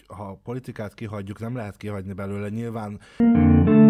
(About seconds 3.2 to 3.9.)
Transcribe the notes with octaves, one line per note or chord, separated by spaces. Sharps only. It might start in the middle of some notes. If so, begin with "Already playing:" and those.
Already playing: A#3
F2 D3
D3 A3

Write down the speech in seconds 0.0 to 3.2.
ha a politikát kihagyjuk, nem lehet kihagyni belőle. Nyilván